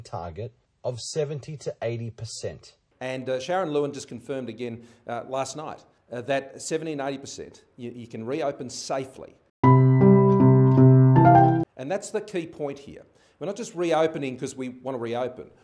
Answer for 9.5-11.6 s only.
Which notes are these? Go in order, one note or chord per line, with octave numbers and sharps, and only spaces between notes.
C3 B5
G3
C3
C3
E3 A5
F5
G5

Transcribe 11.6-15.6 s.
And that's the key point here. We're not just reopening because we want to reopen.